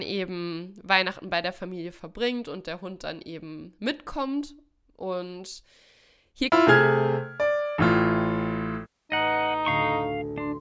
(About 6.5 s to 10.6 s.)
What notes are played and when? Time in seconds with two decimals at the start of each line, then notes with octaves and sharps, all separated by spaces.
6.52 E4 F4
6.67 C3 A3 G#4 F6 G#6
7.40 D5
7.78 A1 A2 F4
9.12 A1 D#4 D#5 F#5
9.66 D2 A2 D3 F5 C#6
10.38 D4 C6